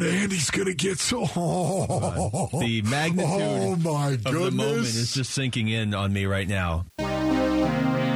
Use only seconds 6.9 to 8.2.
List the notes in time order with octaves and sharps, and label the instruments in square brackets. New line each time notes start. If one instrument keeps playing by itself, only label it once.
[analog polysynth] C2 C3 G3 [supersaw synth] D#4
[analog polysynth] C2 C3 G3 [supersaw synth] C4
[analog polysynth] C3 D#3 A#3 [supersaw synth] C4
[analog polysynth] C3 D#3 A#3